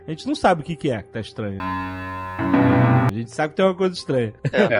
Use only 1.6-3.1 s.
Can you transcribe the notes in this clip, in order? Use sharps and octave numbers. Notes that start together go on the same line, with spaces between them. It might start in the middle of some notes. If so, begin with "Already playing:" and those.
Already playing: F#2
F#2 A2
G2 B2
A2 C3
A2 C3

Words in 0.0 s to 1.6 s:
A gente não sabe o que que é que tá estranho.